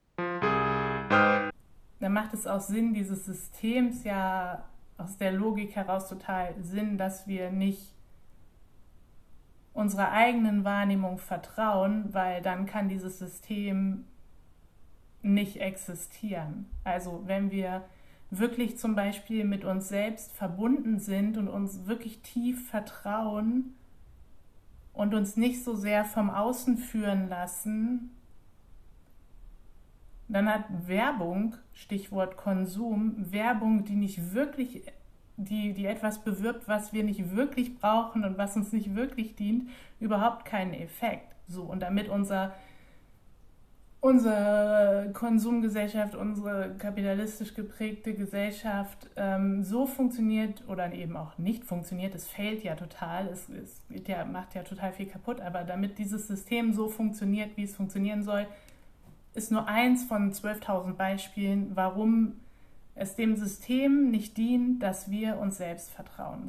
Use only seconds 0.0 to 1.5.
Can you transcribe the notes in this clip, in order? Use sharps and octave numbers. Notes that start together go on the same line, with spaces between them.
F3
C2 G#4
G#2 B4 C5 G5 D#6 F6